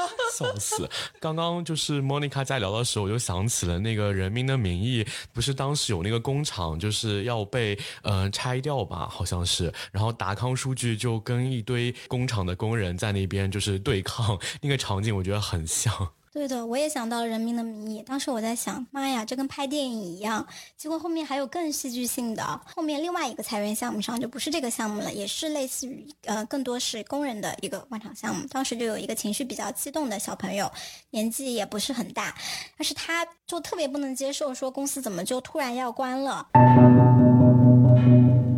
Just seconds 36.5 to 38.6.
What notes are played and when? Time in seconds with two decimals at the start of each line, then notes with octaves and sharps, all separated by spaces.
36.55 B2 A5
36.76 B2
36.97 B2
37.19 B2
37.40 B2
37.62 B2
37.85 B2
38.06 B2
38.28 B2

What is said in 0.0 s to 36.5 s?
笑死！刚刚就是莫妮卡在聊的时候，我就想起了那个《人民的名义》，不是当时有那个工厂就是要被嗯拆掉吧？好像是，然后达康书记就跟一堆工厂的工人在那边就是对抗， 那个场景我觉得很像。对的，我也想到了《人民的名义》。当时我在想，妈呀，这跟拍电影一样。结果后面还有更戏剧性的，后面另外一个裁员项目上就不是这个项目了，也是类似于呃，更多是工人的一个官场项目。当时就有一个情绪比较激动的小朋友，年纪也不是很大，但是他就特别不能接受说公司怎么就突然要关了。